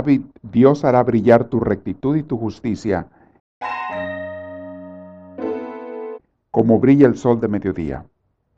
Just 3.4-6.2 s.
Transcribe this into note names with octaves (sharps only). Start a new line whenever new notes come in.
F#5 G#5 A#5 C6 A#6 E7
F#2 D#5 A#6
B3 C4 E4 A4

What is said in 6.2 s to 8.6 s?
como brilla el sol de mediodía.